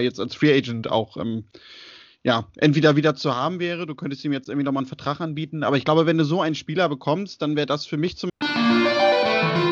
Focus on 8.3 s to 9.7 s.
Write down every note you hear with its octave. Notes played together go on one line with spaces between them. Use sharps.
D4
A#3
F4
D5
G5
B4
A3
E3
F4